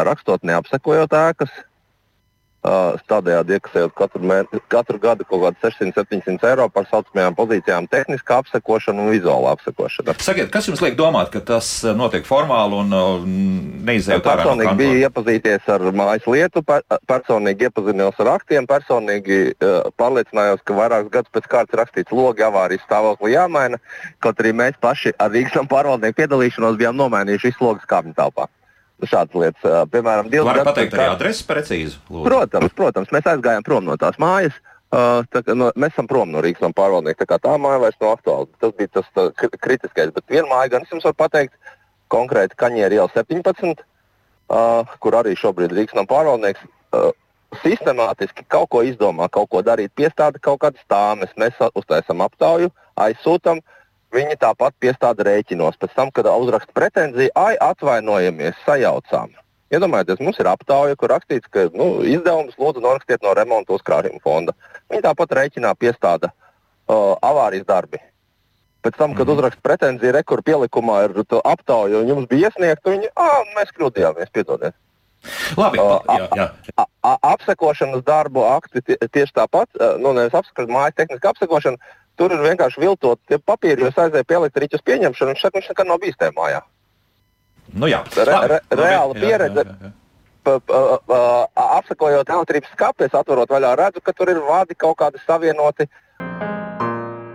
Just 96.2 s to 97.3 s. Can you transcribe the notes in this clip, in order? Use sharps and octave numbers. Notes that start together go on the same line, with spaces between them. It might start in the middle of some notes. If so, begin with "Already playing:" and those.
Already playing: A#1 C4
G#3
A#2 C6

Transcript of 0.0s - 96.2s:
rakstot, neapsekojot ēkas, Tādējādi iekasējot katru, mēr, katru gadu kaut kādu 600-700 eiro par saucamajām pozīcijām, tehniskā apsekošana un vizuāla apsekošana. Sakiet, kas jums liek domāt, ka tas notiek formāli un neizējot ārā? Personīgi no bija iepazīties ar mājas lietu, personīgi iepazinos ar aktiem, personīgi uh, pārliecinājos, ka vairākus gadus pēc kārtas rakstīts logi avārijas stāvokli jāmaina, kaut arī mēs paši ar Rīgas pārvaldnieku piedalīšanos bijām nomainījuši visu logu skābņu telpā šādas lietas. Piemēram, divas gadus. Pateikt arī adresi precīzi? Lūdzu. Protams, protams, mēs aizgājām prom no tās mājas. Uh, tā, no, mēs esam prom no Rīgas no pārvaldnieka. Tā, tā māja vairs nav aktuāla. Tas bija tas tā, kritiskais. Bet viena māja, gan es jums varu pateikt, konkrēti Kaņģēra iela 17, uh, kur arī šobrīd Rīgas no pārvaldnieks. Uh, sistemātiski kaut ko izdomā, kaut ko darīt, piestāda kaut kādas tāmas, mēs uztaisām aptauju, aizsūtām, uh, Viņi tāpat piestāda rēķinos. Pēc tam, kad uzraksta pretenziju, ai, atvainojamies, sajaucām. Iedomājieties, mums ir aptauja, kur rakstīts, ka nu, izdevumus lūdzu norakstiet no remonta uzkrājuma fonda. Viņi tāpat rēķinā piestāda uh, avārijas darbi. Pēc tam, kad mm. uzraksta pretenziju, rekur pielikumā ir aptauja, un jums bija iesniegta, viņi, ah, mēs kļūdījāmies, piedodiet. Labi, uh, jā, jā. A, a, apsekošanas darbu akti tieši tāpat, uh, nu, nevis apsekošana, mājas tehniska apsekošana Tur ir vienkārši viltot papīri, jo es aizēju pie elektriķa pieņemšanu, un viņš saka, viņš nekad nav bijis tajā mājā. Nu, jā, re, re, reāla pieredze. Jā, jā, jā. Pa, pa, pa, apsakojot elektrības skāpes, atverot vaļā, redzu, ka tur ir vadi kaut kādi savienoti,